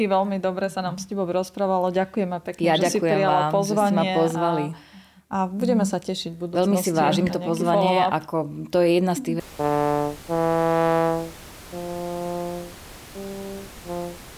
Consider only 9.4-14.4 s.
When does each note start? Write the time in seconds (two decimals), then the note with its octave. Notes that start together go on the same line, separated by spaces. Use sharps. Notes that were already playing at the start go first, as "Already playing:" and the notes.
9.59 D3
10.30 E3
11.73 F3
13.16 G3
13.87 F3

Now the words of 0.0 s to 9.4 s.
Veľmi dobre sa nám s tebou rozprávalo. Ďakujeme pekne, ja že si prijala vám, pozvanie. Že si ma pozvali. A, a budeme sa tešiť budúcnosti. Veľmi si vážim to pozvanie. Ako, to je jedna z tých